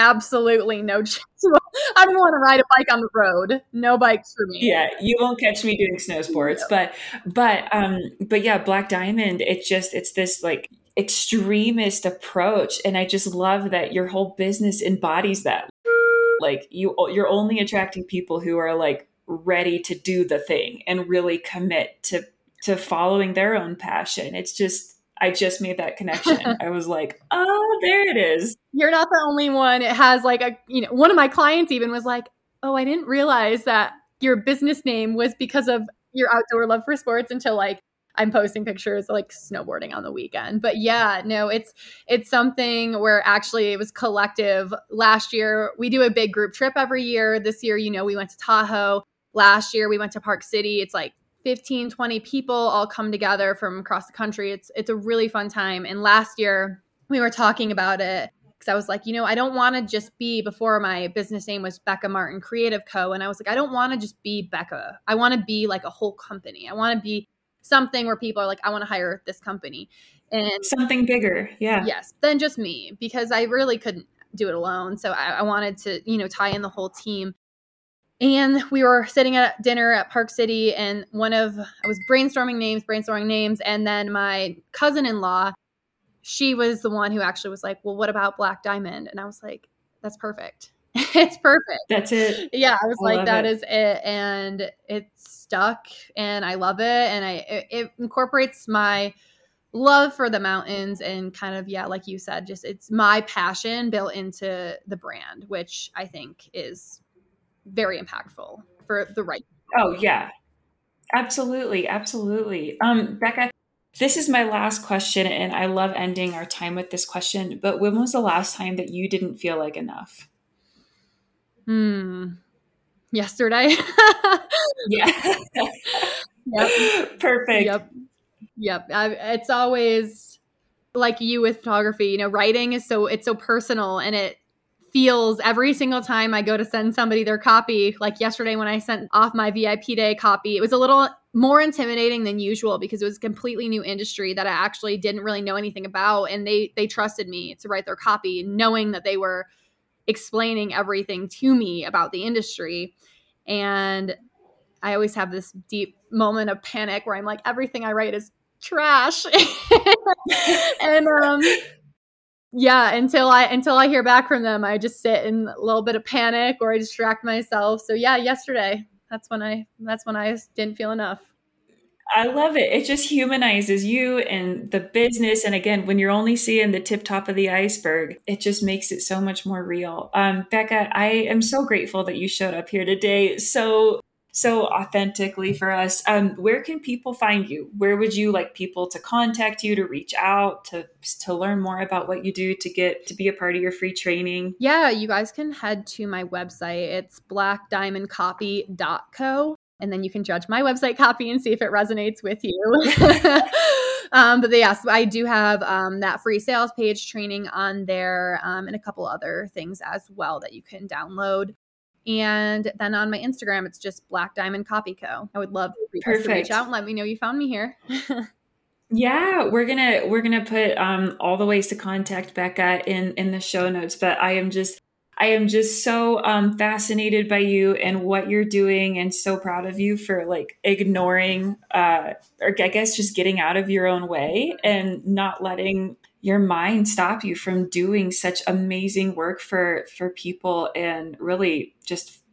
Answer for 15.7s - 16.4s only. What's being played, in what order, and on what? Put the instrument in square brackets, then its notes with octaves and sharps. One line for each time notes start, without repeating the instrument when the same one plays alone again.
[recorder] A#4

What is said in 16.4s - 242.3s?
Like you you're only attracting people who are like ready to do the thing and really commit to to following their own passion. It's just I just made that connection. I was like, oh, there it is. You're not the only one. It has like a, you know, one of my clients even was like, oh, I didn't realize that your business name was because of your outdoor love for sports until like I'm posting pictures like snowboarding on the weekend. But yeah, no, it's it's something where actually it was collective. Last year we do a big group trip every year. This year, you know, we went to Tahoe. Last year we went to Park City. It's like 15 20 people all come together from across the country. It's it's a really fun time. And last year we were talking about it because i was like you know i don't want to just be before my business name was becca martin creative co. And i was like i don't want to just be becca. I want to be like a whole company. I want to be something where people are like i want to hire this company and something bigger yeah. Yes than just me because i really couldn't do it alone. So I, I wanted to you know tie in the whole team and we were sitting at dinner at Park City, and one of I was brainstorming names, brainstorming names, and then my cousin-in-law, she was the one who actually was like, "Well, what about Black Diamond?" And I was like, "That's perfect. it's perfect. That's it." Yeah, I was I like, "That it. is it," and it stuck, and I love it, and I it, it incorporates my love for the mountains and kind of yeah like you said just it's my passion built into the brand which i think is very impactful for the right. Oh yeah, absolutely, absolutely. Um, Becca, this is my last question, and I love ending our time with this question. But when was the last time that you didn't feel like enough? Hmm. Yesterday. yeah. yep. Perfect. Yep. Yep. I, it's always like you with photography. You know, writing is so it's so personal, and it feels every single time I go to send somebody their copy. Like yesterday when I sent off my VIP day copy, it was a little more intimidating than usual because it was a completely new industry that I actually didn't really know anything about and they they trusted me to write their copy knowing that they were explaining everything to me about the industry. And I always have this deep moment of panic where I'm like everything I write is trash. and um yeah until i until i hear back from them i just sit in a little bit of panic or i distract myself so yeah yesterday that's when i that's when i didn't feel enough I love it. It just humanizes you and the business. And again, when you're only seeing the tip top of the iceberg, it just makes it so much more real. Um, Becca, I am so grateful that you showed up here today. So so authentically for us. Um, where can people find you? Where would you like people to contact you, to reach out, to to learn more about what you do, to get to be a part of your free training? Yeah, you guys can head to my website. It's blackdiamondcopy.co. And then you can judge my website copy and see if it resonates with you. um, but yes, I do have um, that free sales page training on there um, and a couple other things as well that you can download. And then on my Instagram, it's just Black Diamond Copy Co. I would love for you to reach out and let me know you found me here. yeah, we're gonna we're gonna put um, all the ways to contact Becca in in the show notes. But I am just I am just so um, fascinated by you and what you're doing, and so proud of you for like ignoring, uh, or I guess just getting out of your own way and not letting your mind stop you from doing such amazing work for for people and really just